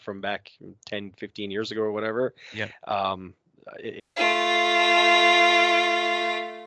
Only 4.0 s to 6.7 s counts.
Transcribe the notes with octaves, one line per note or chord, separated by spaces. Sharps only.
A3 F4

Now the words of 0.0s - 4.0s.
from back 10, 15 years ago or whatever. Yeah. Um, it,